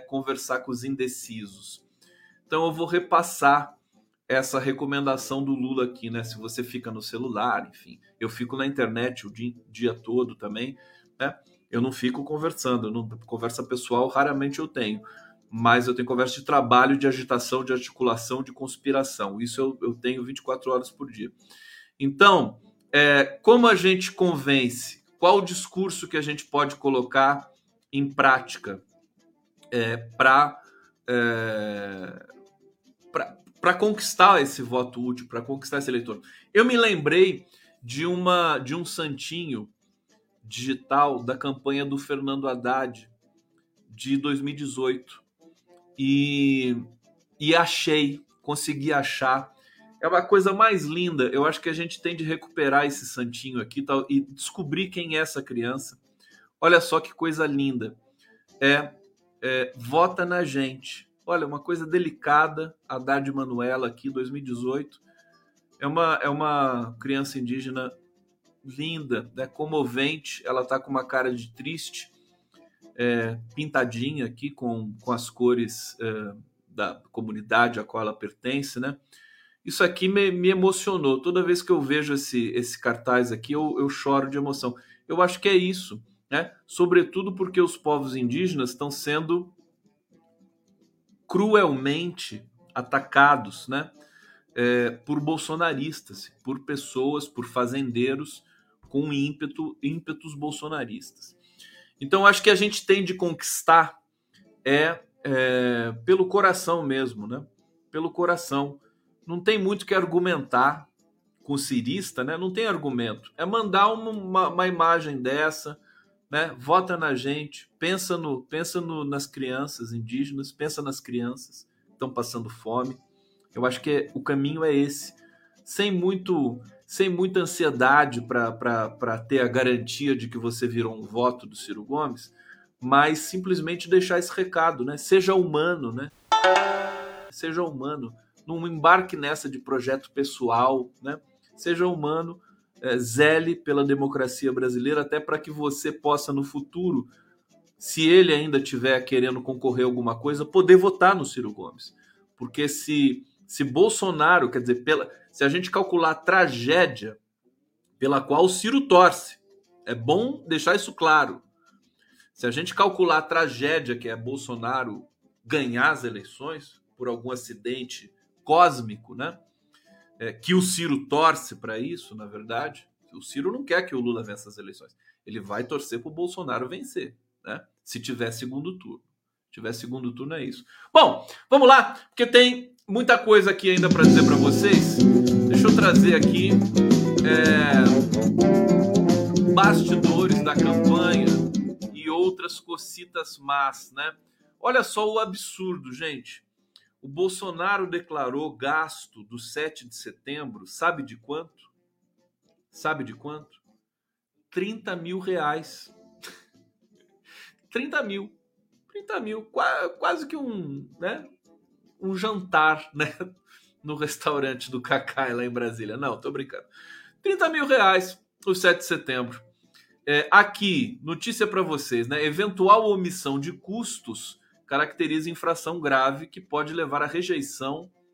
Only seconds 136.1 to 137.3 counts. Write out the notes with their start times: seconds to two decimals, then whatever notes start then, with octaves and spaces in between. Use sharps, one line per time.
136.32 A4
136.44 F#3
136.56 G3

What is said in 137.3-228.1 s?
Seja humano, não embarque nessa de projeto pessoal, né? Seja humano, é, zele pela democracia brasileira, até para que você possa no futuro se ele ainda tiver querendo concorrer a alguma coisa, poder votar no Ciro Gomes. Porque se, se Bolsonaro, quer dizer, pela, se a gente calcular a tragédia pela qual o Ciro torce, é bom deixar isso claro. Se a gente calcular a tragédia que é Bolsonaro ganhar as eleições por algum acidente cósmico, né? É, que o Ciro torce para isso, na verdade. O Ciro não quer que o Lula vença as eleições. Ele vai torcer para o Bolsonaro vencer né? Se tiver segundo turno. Se tiver segundo turno é isso. Bom, vamos lá, porque tem muita coisa aqui ainda para dizer para vocês. Deixa eu trazer aqui é, bastidores da campanha e outras cocitas más, né? Olha só o absurdo, gente. O Bolsonaro declarou gasto do 7 de setembro, sabe de quanto? Sabe de quanto? 30 mil reais. 30 mil. 30 mil, quase que um, né, um jantar né, no restaurante do Cacai lá em Brasília. Não, tô brincando. 30 mil reais o 7 de setembro. É, aqui, notícia para vocês, né? Eventual omissão de custos caracteriza infração grave que pode levar à rejeição